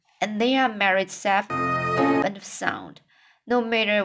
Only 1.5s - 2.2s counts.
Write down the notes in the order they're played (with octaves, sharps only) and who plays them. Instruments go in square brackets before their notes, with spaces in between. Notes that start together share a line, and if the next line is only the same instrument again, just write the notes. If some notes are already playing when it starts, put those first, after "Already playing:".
Already playing: [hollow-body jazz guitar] F2 C3 F3 A3 [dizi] D#5
[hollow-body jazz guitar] A#2 A3 C#4 F4 A4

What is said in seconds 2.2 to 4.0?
and sound. No matter